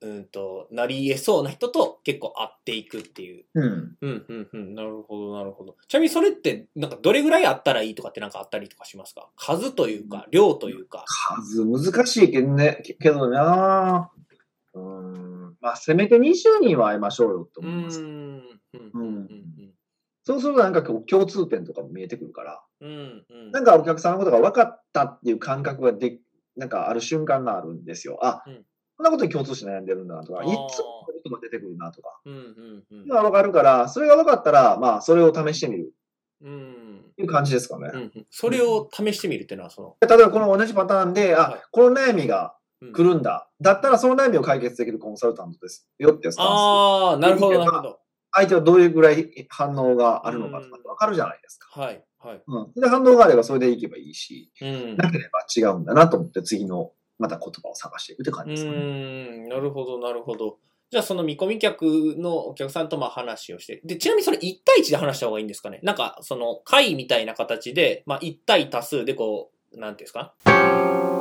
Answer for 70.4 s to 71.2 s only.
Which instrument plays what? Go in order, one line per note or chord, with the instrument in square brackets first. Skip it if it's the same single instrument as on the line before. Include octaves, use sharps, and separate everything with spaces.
[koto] F3 F#3 C4 [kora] C#4 G4 C#5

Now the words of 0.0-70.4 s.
と、なり得そうな人と結構会っていくっていう。うん。うん、うん、うん。なるほど、なるほど。ちなみにそれって、なんかどれぐらいあったらいいとかってなんかあったりとかしますか？数というか、量というか。数難しいけどね、けけどなうーん。まあ、せめて20人は会いましょうよと。思います。うん、うん、うん、そうするとなんか共通点とかも見えてくるから、うん。うん、うん。なんかお客さんのことが分かったっていう感覚がで、なんかある瞬間があるんですよ。あ、うんこんなことに共通して悩んでるんだなとか、いつもこういうことが出てくるなとか、うん、うん、うん。が分かるから、それが分かったら、まあ、それを試してみるうん。いう感じですかね。うんうんそれを試してみるっていうのは、その、例えばこの同じパターンで、はいあ、この悩みがうん来るんだ。だったらその悩みを解決できるコンサルタントですよってやつなんですよああ、なるほど、なるほど。相手はどういうぐらい反応があるのかとかって分かるじゃないですか。はい、はい。うん。で、反応があればそれでいけばいいし、うん。なければ違うんだなと思って次のまた言葉を探していくって感うじですかね。ーん、なるほど、なるほど。じゃあ、その見込み客のお客さんとまあ話をして。で、ちなみにそれ1対1で話した方がいいんですかねなんか、その会みたいな形で、まあ1対多数でこう、なんていうんですか？